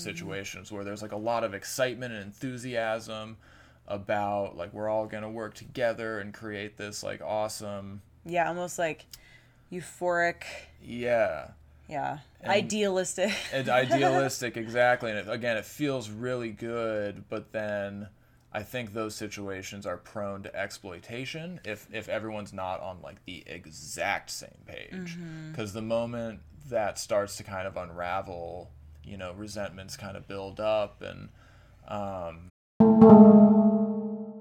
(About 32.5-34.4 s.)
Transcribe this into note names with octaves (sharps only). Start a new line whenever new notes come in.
A3
A3
G#3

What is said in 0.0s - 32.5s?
mm-hmm. situations where there's like a lot of excitement and enthusiasm about like we're all going to work together and create this like awesome Yeah, almost like euphoric. yeah Yeah. Idealistic. it's idealistic exactly and it, again it feels really good but then i think those situations are prone to exploitation if if everyone's not on like the exact same page mm-hmm. because the moment that starts to kind of unravel you know resentments kind of build up and um,